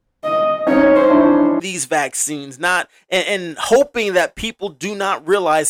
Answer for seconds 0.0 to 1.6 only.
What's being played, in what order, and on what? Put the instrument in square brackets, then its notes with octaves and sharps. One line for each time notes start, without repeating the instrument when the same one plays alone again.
[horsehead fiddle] D#5
[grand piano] C#4 D#4 [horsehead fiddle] C#5
[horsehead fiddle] C5
[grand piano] D4 E4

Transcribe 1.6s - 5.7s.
these vaccines, not and, and hoping that people do not realize